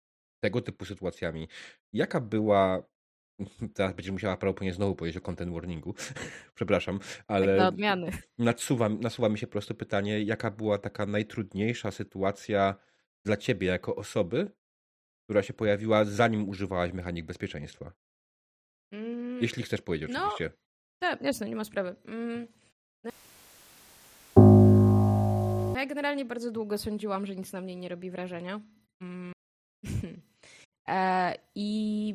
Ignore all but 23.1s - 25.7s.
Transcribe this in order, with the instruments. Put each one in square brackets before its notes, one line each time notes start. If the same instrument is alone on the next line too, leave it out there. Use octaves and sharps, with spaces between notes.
[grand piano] G#1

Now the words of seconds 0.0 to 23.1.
tego typu sytuacjami. Jaka była Teraz będziesz musiała prawdopodobnie znowu powiedzieć o content warningu. Przepraszam, ale. Tak na odmiany. Nasuwa, nasuwa mi się po prostu pytanie, jaka była taka najtrudniejsza sytuacja dla ciebie jako osoby, która się pojawiła zanim używałaś mechanik bezpieczeństwa? Mm, Jeśli chcesz powiedzieć, no, oczywiście. Tak, jasne, nie ma sprawy. Mm, no